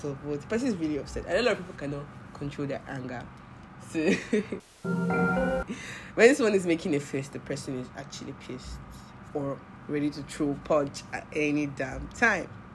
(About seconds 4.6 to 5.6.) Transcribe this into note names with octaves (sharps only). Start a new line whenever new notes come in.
C3 F3 G3 A#4 F6
B1 C3 F#5 D7
G1 C4 C5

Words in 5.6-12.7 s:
when someone is making a face, the person is actually pissed or ready to throw punch at any damn time.